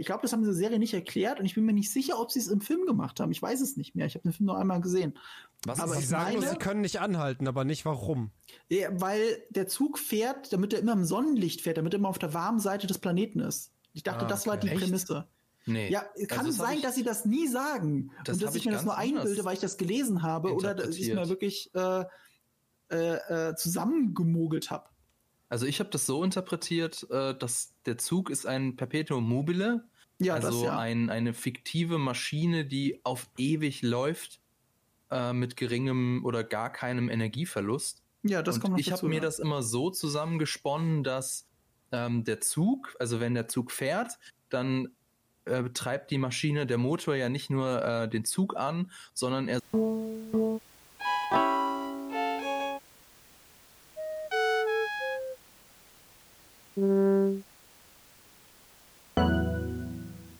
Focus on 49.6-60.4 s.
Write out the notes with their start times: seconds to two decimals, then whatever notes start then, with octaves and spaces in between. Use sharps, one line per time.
49.74 A3
50.33 A3
51.01 G#5 B5
51.31 C#4 E4 G4 B5
52.11 A4 F5
52.41 C#5 G#5
53.97 D#5
54.32 A4 F#5
54.67 G#5
55.00 C5
56.78 G3
59.17 E2 A2 F#3 B3 E4 F#6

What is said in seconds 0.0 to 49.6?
Ich glaube, das haben sie in der Serie nicht erklärt und ich bin mir nicht sicher, ob sie es im Film gemacht haben. Ich weiß es nicht mehr. Ich habe den Film nur einmal gesehen. Was aber sie sagen meine, nur, sie können nicht anhalten, aber nicht warum. Ja, weil der Zug fährt, damit er immer im Sonnenlicht fährt, damit er immer auf der warmen Seite des Planeten ist. Ich dachte, ah, das war die Echt? Prämisse. Nee. Ja, kann also sein, ich, dass sie das nie sagen das und dass ich, mir das nur einbilde, weil ich das gelesen habe oder dass ich es mir wirklich äh, äh, äh, zusammengemogelt habe. Also ich habe das so interpretiert, äh, dass der Zug ist ein Perpetuum mobile, ja, also das, ja. ein, eine fiktive Maschine, die auf ewig läuft äh, mit geringem oder gar keinem Energieverlust. Ja, das und kommt noch Ich habe mir das immer so zusammengesponnen, dass ähm, der Zug, also wenn der Zug fährt, dann äh, treibt die Maschine, der Motor ja nicht nur äh, den Zug an, sondern er